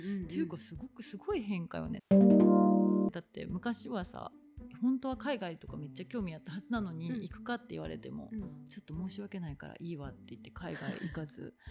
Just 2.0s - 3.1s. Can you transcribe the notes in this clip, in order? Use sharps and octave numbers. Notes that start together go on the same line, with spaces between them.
G3
A#3
D#4
F4